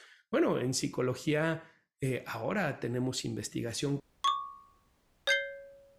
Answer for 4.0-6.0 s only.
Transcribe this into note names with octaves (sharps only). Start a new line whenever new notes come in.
C#6 D6
C#5 G6 C7 G7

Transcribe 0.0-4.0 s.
Bueno, en psicología eh, ahora tenemos investigación